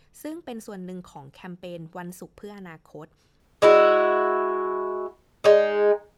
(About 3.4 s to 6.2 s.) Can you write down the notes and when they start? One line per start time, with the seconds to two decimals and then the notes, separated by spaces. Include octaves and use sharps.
3.62 G#3 E4 F#4
5.44 G#3 D#4